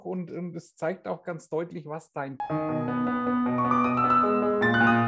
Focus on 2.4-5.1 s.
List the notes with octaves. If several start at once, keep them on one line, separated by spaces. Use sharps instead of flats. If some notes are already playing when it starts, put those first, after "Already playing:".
Already playing: G#5
D#3
B2
B3
B3
B3
B2
C#6
B3
D6
B2 D#6
E6
B3
E6
G#3
G#3
A#2 A6
F#6
A#2
D#6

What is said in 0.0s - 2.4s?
und, und es zeigt auch ganz deutlich, was dein